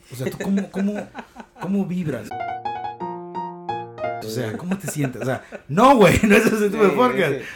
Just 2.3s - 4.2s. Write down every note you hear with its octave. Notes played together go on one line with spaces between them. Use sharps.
A#2 F#5
F5
F#5
A#2 G#5
F#5
G#5
F3 A#5
F3 A#5
A#2 G#5
D#5
A#2 F5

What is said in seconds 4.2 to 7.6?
O sea, ¿cómo te sientes? O sea, no, güey, no es ese tipo de podcast.